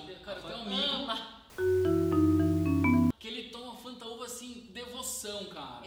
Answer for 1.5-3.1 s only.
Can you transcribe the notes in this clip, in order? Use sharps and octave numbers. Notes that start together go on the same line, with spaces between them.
F#2 F#4
E3 E4
F#2 D#4
E3
F#2 C#4
B3
E3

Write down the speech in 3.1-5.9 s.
que ele toma Fanta Uva assim, devoção, cara.